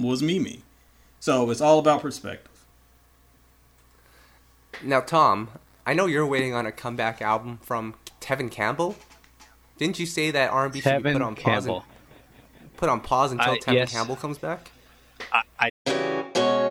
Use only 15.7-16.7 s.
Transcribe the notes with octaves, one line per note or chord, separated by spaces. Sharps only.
C#3 E3 G3 C#4 F4 F#4
B2 G#3 C#4 F#4 C#5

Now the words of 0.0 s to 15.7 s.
was Mimi. So it's all about perspective. Now, Tom, I know you're waiting on a comeback album from Tevin Campbell. Didn't you say that R&B should be put on Tevin pause? Campbell. And, put on pause until I- Tevin yes. Campbell comes back. I, I